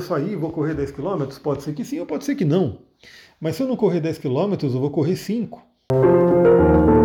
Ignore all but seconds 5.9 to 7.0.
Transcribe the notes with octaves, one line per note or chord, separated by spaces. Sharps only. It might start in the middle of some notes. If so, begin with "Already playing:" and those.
Already playing: C3
F3 C5
F3
A#4
D#2
A#2 A4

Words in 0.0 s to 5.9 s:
sair e vou correr 10 km? Pode ser que sim ou pode ser que não. Mas se eu não correr 10 km, eu vou correr 5.